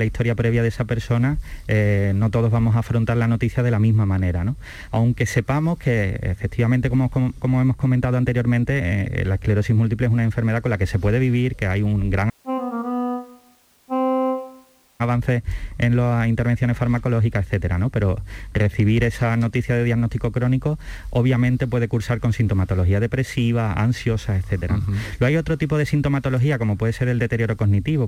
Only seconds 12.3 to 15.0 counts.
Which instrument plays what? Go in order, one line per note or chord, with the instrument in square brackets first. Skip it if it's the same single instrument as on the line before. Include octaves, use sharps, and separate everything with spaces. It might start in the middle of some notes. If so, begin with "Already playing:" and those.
[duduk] C4
B3
A#3
B3
C4